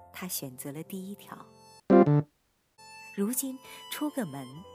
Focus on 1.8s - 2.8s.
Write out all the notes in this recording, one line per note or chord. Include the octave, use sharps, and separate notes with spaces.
G3 C4 F4
D3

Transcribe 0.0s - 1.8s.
他选择了第一条。